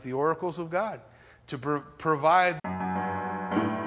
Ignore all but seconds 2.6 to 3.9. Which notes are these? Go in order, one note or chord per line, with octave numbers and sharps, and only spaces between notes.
F#2
F#2
G2
G2
A2